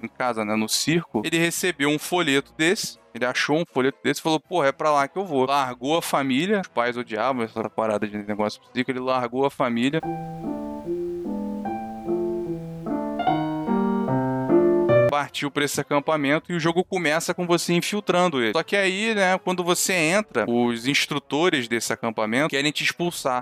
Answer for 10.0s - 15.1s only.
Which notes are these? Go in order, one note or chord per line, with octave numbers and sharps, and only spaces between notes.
E3 G5
A3 D4
F3
G#3 B3 D4
A2 G5
F3 A3
E3
A3 D4
F5
D#3 F#5
G3 A#3
C3
F3 A3 D4
B2 D5